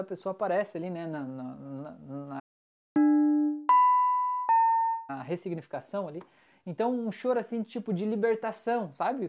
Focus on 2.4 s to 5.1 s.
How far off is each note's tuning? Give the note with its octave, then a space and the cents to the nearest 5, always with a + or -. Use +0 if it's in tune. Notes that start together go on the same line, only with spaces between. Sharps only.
D4 +25
B5 +15
A#5 -45